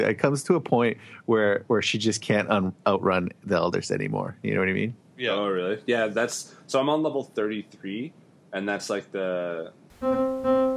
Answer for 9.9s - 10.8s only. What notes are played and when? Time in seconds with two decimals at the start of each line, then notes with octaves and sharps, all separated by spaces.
10.02 C4
10.44 C4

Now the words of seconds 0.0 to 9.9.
It comes to a point where where she just can't un, outrun the elders anymore. You know what I mean? Yeah. Oh, really? Yeah, that's so. I'm on level 33, and that's like the